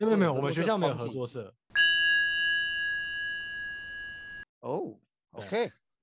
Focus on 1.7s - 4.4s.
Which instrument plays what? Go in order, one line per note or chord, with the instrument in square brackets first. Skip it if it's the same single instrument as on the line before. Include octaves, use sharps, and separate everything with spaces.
[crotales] G#6 F7 F#7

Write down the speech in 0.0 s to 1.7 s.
没有没有，我们学校没有合作社，